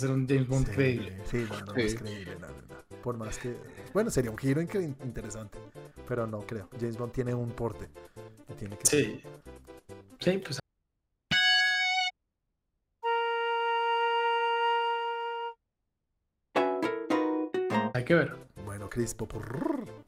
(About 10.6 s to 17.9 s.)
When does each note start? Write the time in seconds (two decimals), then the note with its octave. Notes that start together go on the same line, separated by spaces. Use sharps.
11.32 F#5 G#6
13.04 A#4 A#5
16.56 C#4 D4 F#4 B4 E5 G#5
16.82 E4 A4 A#4
17.10 D#4 F4 F#4 A#4 B4
17.54 F#4
17.70 A2 G#3 A#3 C5 A#5